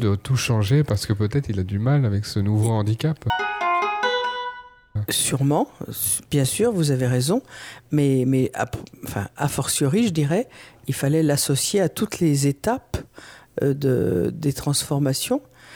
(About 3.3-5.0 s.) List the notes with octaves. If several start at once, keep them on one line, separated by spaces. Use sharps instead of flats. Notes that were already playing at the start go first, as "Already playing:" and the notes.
Already playing: F#5 A#5
G#4
F4
G#4
B4
B4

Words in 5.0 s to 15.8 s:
Sûrement, bien sûr, vous avez raison, mais, mais a, enfin, a fortiori, je dirais, il fallait l'associer à toutes les étapes de, des transformations.